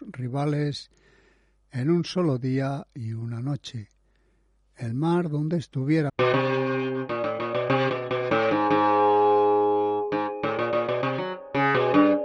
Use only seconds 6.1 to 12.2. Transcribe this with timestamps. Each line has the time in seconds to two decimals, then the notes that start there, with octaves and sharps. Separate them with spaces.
6.19 B2
6.34 C3
7.09 A#2
7.24 A2
7.40 A#2
7.55 B2
7.70 C3
7.91 B2
8.11 B2
8.31 A2
8.51 G#2
8.70 G#2
10.12 G#2
10.43 A2
10.59 A#2
10.73 A#2
10.89 B2
11.03 C3
11.18 F#3
11.55 C#3
11.75 B2
11.94 G2